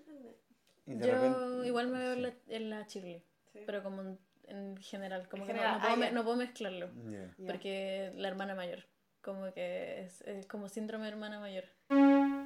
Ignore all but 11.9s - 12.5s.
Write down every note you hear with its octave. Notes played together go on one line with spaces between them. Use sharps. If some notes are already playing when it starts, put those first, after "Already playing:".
Already playing: C#4